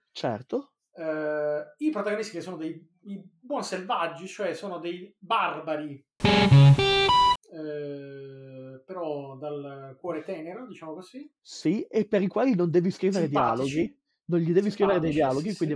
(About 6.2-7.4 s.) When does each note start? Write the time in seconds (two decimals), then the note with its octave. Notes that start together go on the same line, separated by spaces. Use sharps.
6.25 G3 G#4
6.52 C#3
6.79 G4
7.09 B5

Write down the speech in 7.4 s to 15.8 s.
eh, però dal cuore tenero, diciamo così. sì, e per i quali non devi scrivere Simpatici. dialoghi, non gli devi scrivere dei dialoghi, sì, quindi sì.